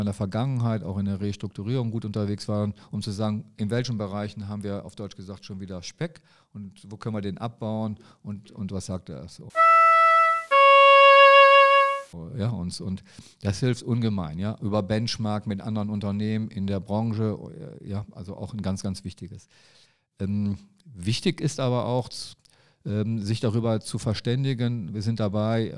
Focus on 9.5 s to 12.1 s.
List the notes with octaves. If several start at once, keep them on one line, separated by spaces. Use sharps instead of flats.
E5
C#5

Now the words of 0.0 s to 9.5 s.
wir in der Vergangenheit auch in der Restrukturierung gut unterwegs waren, um zu sagen, in welchen Bereichen haben wir auf Deutsch gesagt schon wieder Speck und wo können wir den abbauen und, und was sagt er